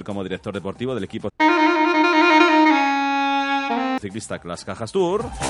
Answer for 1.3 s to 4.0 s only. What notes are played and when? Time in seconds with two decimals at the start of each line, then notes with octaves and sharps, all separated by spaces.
1.40 D#4
1.49 F4
1.57 D#4
1.67 F4
1.76 D#4
1.85 F4
1.94 D#4
2.03 F4
2.13 D#4
2.22 F4
2.31 D#4
2.40 F4
2.49 D#4
2.65 D#4
2.71 C#4
3.70 A#3
3.77 C4